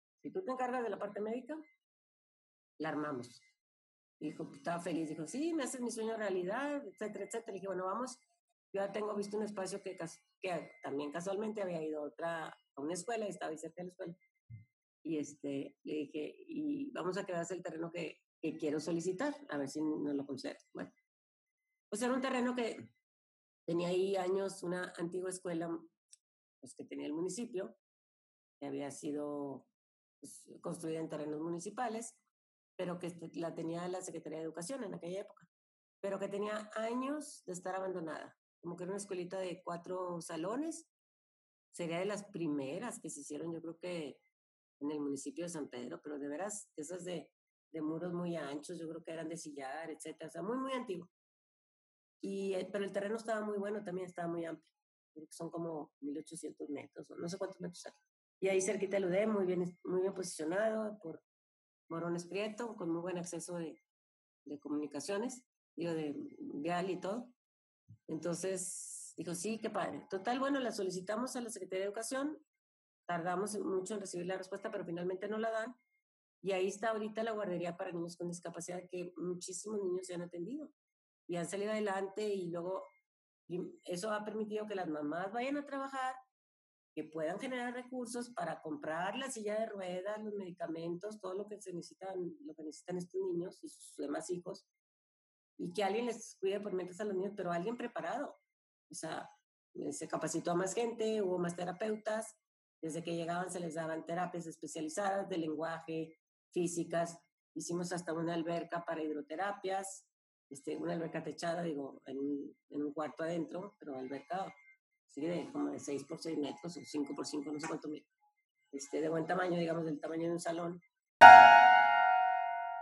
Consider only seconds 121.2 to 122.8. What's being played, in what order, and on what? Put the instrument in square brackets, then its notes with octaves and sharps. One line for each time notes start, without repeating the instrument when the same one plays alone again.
[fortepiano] F5 F#5 G#5 A#5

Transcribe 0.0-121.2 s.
Si tú te encargas de la parte médica, la armamos. dijo, estaba feliz, dijo, sí, me haces mi sueño realidad, etcétera, etcétera. Le dije, bueno, vamos, yo ya tengo visto un espacio que, que también casualmente había ido a otra, a una escuela y estaba ahí cerca de la escuela. Y este, le dije, y vamos a quedarse el terreno que, que quiero solicitar, a ver si nos lo concede. Bueno, pues era un terreno que tenía ahí años, una antigua escuela pues, que tenía el municipio, que había sido pues, construida en terrenos municipales, pero que la tenía la Secretaría de Educación en aquella época, pero que tenía años de estar abandonada, como que era una escuelita de cuatro salones, sería de las primeras que se hicieron, yo creo que en el municipio de San Pedro, pero de veras, esas de de muros muy anchos, yo creo que eran de sillar, etcétera, o sea, muy, muy antiguo. Y, eh, pero el terreno estaba muy bueno, también estaba muy amplio, creo que son como 1800 metros, o no sé cuántos metros hay. Y ahí cerquita del muy bien, muy bien posicionado por Morones Prieto, con muy buen acceso de, de comunicaciones, digo, de vial y todo. Entonces, dijo, sí, qué padre. Total, bueno, la solicitamos a la Secretaría de Educación, tardamos mucho en recibir la respuesta, pero finalmente no la dan. Y ahí está ahorita la guardería para niños con discapacidad que muchísimos niños se han atendido y han salido adelante y luego eso ha permitido que las mamás vayan a trabajar, que puedan generar recursos para comprar la silla de ruedas, los medicamentos, todo lo que se necesitan, lo que necesitan estos niños y sus demás hijos, y que alguien les cuide por mientras a los niños, pero alguien preparado. O sea, se capacitó a más gente, hubo más terapeutas, desde que llegaban se les daban terapias especializadas de lenguaje, físicas, hicimos hasta una alberca para hidroterapias, este, una alberca techada, digo, en, en un cuarto adentro, pero alberca, sí, de como de 6 por 6 metros o 5 por 5, no sé cuánto este, de buen tamaño, digamos, del tamaño de un salón,